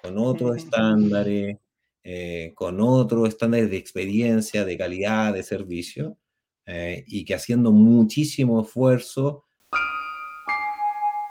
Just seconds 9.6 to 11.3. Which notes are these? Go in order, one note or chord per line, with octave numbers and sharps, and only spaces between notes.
D#6 F6 D7
G#5 D6 C7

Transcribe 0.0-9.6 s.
Con otros estándares, eh, con otros estándares de experiencia, de calidad, de servicio, eh, y que haciendo muchísimo esfuerzo